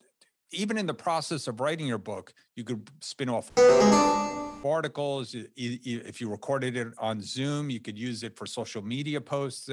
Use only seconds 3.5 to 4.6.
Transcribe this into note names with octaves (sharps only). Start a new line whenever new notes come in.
B3
C3
G#3
D4